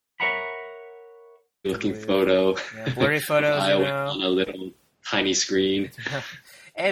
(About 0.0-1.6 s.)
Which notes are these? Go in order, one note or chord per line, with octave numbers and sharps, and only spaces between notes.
A#4 C#5 E5 F#5 A#5 B5